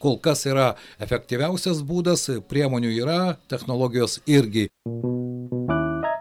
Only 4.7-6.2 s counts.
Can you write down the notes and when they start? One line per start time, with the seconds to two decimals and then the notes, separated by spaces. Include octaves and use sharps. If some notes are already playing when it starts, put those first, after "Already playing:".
4.86 A#2
5.04 B2
5.52 B2
5.68 D#2 C#4 E4 D6 F#6
6.03 D#5 E5 A#5 G#6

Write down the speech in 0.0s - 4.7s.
kol kas yra efektyviausias būdas, priemonių yra, technologijos irgi